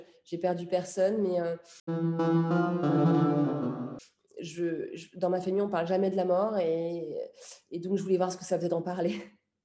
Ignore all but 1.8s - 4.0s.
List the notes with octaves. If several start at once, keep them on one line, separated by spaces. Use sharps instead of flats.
E3
E3
F3
D3
E3
D3
E3
D3
D3
C3
B2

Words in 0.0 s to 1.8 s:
j'ai perdu personne, mais